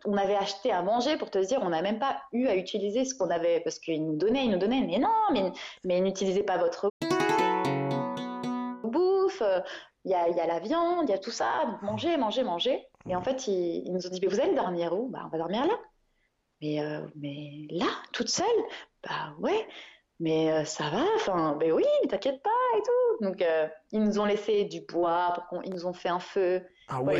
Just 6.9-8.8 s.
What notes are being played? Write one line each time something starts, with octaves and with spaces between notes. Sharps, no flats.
E4
F#4
G#4
A4
F#3 B4
C#3
B3
B3
B3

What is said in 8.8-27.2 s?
bouffe. Il y a, y a la viande, il y a tout ça. Donc, mangez, mangez, mangez. Et en fait, ils, ils nous ont dit, mais vous allez dormir où? Bah, on va dormir là. Mais, euh, mais là, toute seule? Bah ouais, mais euh, ça va, enfin, ben oui, t'inquiète pas et tout. Donc, euh, ils nous ont laissé du bois, pour qu'on, ils nous ont fait un feu. Ah ouais.